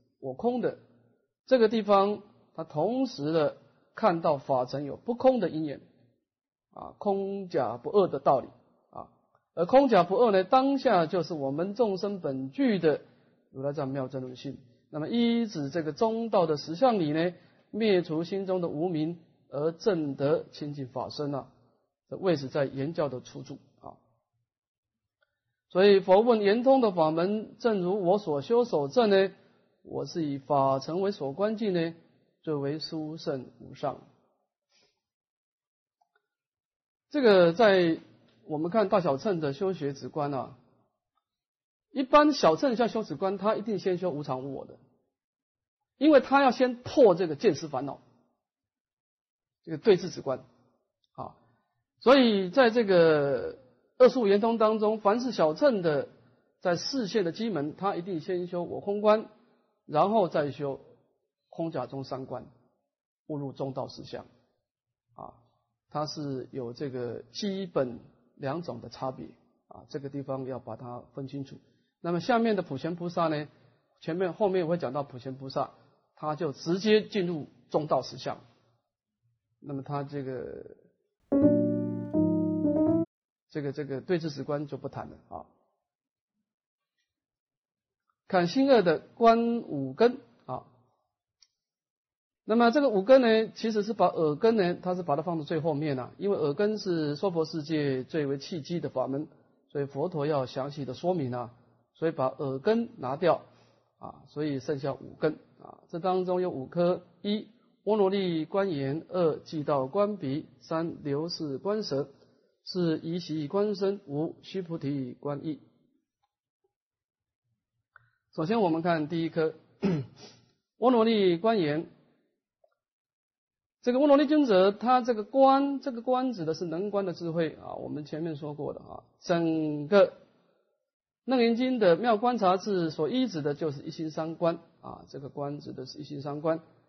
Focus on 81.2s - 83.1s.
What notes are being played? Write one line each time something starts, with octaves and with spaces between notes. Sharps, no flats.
C#4
A#2 F#3 D4
G#2 F3 D#4
D4
D#4
A#2 F3 E4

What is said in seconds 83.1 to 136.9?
这个这个对治史观就不谈了啊。看心二的观五根啊。那么这个五根呢，其实是把耳根呢，它是把它放到最后面了，因为耳根是娑婆世界最为契机的法门，所以佛陀要详细的说明啊，所以把耳根拿掉。啊，所以剩下五根啊，这当中有五颗：一波罗利观眼，二寂道观鼻，三流视观舌，四依习观身，五须菩提观意。首先，我们看第一颗波 罗利观眼。这个波罗利尊者，他这个观，这个观指的是能观的智慧啊。我们前面说过的啊，整个。楞严经的妙观察智所依指的就是一心三观啊，这个观指的是一心三观，